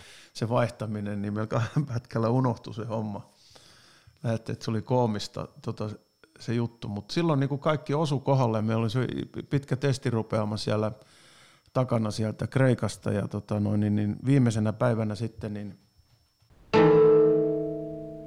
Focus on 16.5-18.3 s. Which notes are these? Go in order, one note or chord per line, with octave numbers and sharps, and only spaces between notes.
D#3 E3 A3